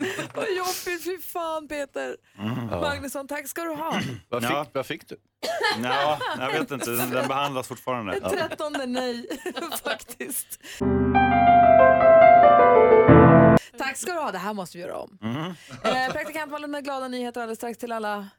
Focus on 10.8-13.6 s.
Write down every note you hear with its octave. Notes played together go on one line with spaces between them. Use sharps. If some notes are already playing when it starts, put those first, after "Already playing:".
Already playing: E2 C3 G3
G5
F5
F5
E5
C5
E5
F5
D5
B4
A4
A4
F1 F2 E3 A3 D5
E5